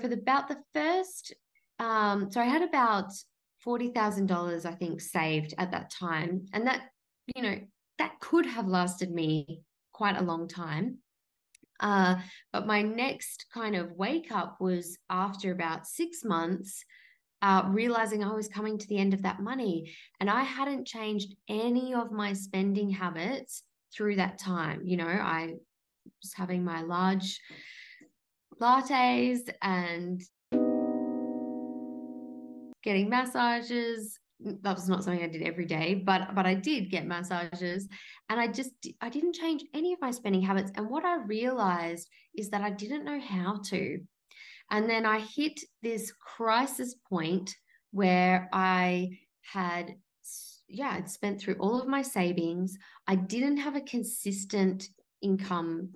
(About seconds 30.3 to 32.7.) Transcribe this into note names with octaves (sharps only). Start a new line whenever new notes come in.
B3 C4 D4 D#4 G4 D#5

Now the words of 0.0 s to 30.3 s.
for the, about the first, um, so I had about $40,000, I think, saved at that time. And that, you know, that could have lasted me quite a long time. Uh, but my next kind of wake up was after about six months, uh, realizing I was coming to the end of that money. And I hadn't changed any of my spending habits through that time. You know, I was having my large lattes and